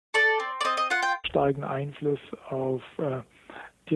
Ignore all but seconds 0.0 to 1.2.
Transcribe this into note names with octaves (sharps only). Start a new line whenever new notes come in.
A4 D5
C4
D5
C4 D#5
D#5
F4 F#5
G5